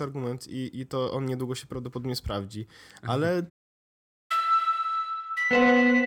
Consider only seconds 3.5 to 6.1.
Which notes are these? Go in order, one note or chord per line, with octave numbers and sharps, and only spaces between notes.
E6
B6
B3 C5 F#5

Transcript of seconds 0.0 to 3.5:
argument i, i to on niedługo się prawdopodobnie sprawdzi. Ale